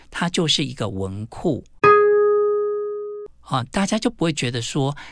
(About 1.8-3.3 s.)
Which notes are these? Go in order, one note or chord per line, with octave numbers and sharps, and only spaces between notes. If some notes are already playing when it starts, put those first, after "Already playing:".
G#4